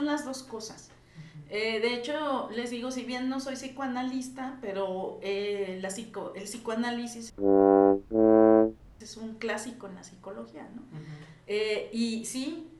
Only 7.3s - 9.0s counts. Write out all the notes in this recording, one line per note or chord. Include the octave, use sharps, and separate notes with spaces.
G2
A2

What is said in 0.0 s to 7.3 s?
las dos cosas. Eh, de hecho, les digo, si bien no soy psicoanalista, pero eh, la psico, el psicoanálisis